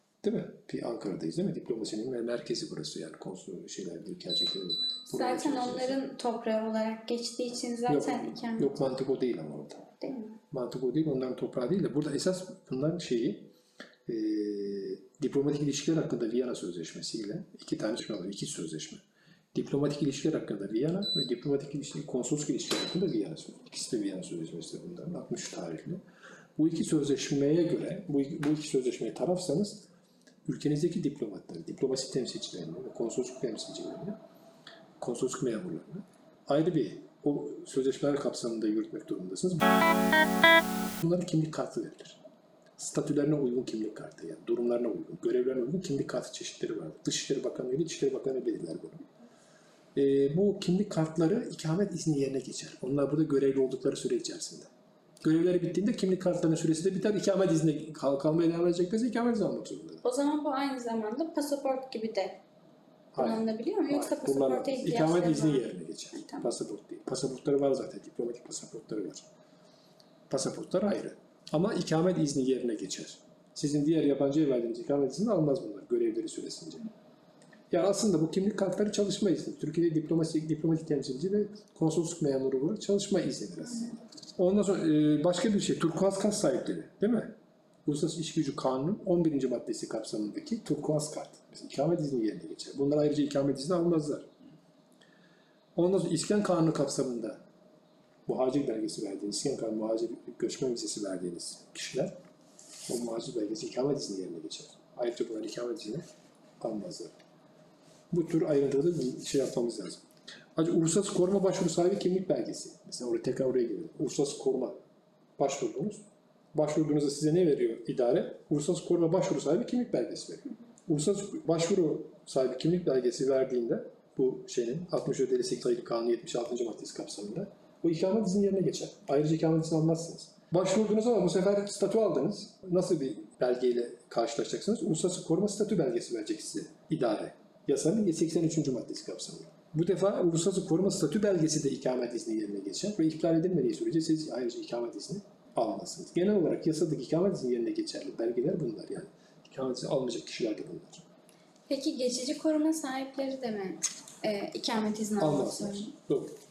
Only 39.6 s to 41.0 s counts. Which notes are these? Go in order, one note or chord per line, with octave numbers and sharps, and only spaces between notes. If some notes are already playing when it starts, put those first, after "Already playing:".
Already playing: F#3 A3 C#4
E4
D#4
E4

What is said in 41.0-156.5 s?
Bunların kimlik kartı verilir. Statülerine uygun kimlik kartı yani durumlarına uygun, görevlerine uygun kimlik kartı çeşitleri vardır. Dışişleri Bakanlığı ile İçişleri Bakanlığı belirler bunu. Ee, bu kimlik kartları ikamet izni yerine geçer. Onlar burada görevli oldukları süre içerisinde. Görevleri bittiğinde kimlik kartlarının süresi de biter. İkamet izni kal kalmaya devam edeceklerse ikamet izni almak zorundalar. O zaman bu aynı zamanda pasaport gibi de kullanılabiliyor mu? Yoksa pasaporta ihtiyaçları İkamet izni var yerine geçer. Tamam. Pasaport değil. Pasaportları var zaten. Diplomatik pasaportları var. Pasaportlar ayrı. Ama ikamet izni yerine geçer. Sizin diğer yabancıya verdiğiniz ikamet izni almaz bunlar görevleri süresince. Ya aslında bu kimlik kartları çalışma izni. Türkiye'de diplomasi, diplomatik temsilci ve konsolosluk memuru var. Çalışma iznidir aslında. Ondan sonra e, başka bir şey. Turkuaz kart sahipleri. Değil mi? Uluslararası İş Gücü Kanunu 11. maddesi kapsamındaki turkuaz kart. Mesela ikamet izni yerine geçer. Bunlar ayrıca ikamet izni almazlar. Ondan sonra İskan Kanunu kapsamında muhacir belgesi verdiğiniz, İskan Kanunu muhacir göçmen vizesi verdiğiniz kişiler o muhacir belgesi ikamet izni yerine geçer. Ayrıca bunlar ikamet izni almazlar. Bu tür ayrıntılı şey yapmamız lazım. Ayrıca uluslararası koruma başvuru sahibi kimlik belgesi. Mesela oraya tekrar oraya geliyor. Uluslararası koruma başvurdunuz. Başvurduğunuzda size ne veriyor idare? Uluslararası koruma başvuru sahibi kimlik belgesi veriyor. Uluslararası başvuru sahibi kimlik belgesi verdiğinde bu şeyin 64 58 sayılı kanun 76. maddesi kapsamında bu ikamet izni yerine geçer. Ayrıca ikamet izni almazsınız. Başvurdunuz ama bu sefer statü aldınız. Nasıl bir belgeyle karşılaşacaksınız? Uluslararası koruma statü belgesi verecek size idare. Yasanın 83. maddesi kapsamında. Bu defa uluslararası koruma statü belgesi de ikamet izni yerine geçer ve iptal edilmediği sürece siz ayrıca ikamet izni almazsınız. Genel olarak yasadaki ikamet izni yerine geçerli belgeler bunlar yani. İkamet izni almayacak kişiler de bunlar. Peki geçici koruma sahipleri de mi e, ikamet izni Almazlar. Doğru.